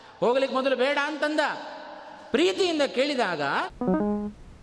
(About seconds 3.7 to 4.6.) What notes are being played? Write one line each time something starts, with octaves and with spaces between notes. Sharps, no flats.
B3
F#3
D#4
G#3